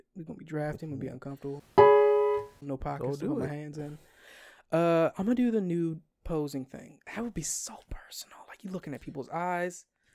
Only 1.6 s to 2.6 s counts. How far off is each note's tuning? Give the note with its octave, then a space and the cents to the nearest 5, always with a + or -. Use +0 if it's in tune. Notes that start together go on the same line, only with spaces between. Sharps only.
G#4 +5 C#5 +45 B5 +0